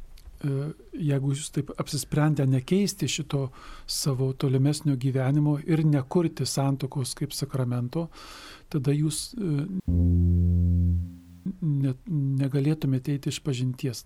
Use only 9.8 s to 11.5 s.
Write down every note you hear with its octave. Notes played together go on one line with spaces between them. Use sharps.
F2 C4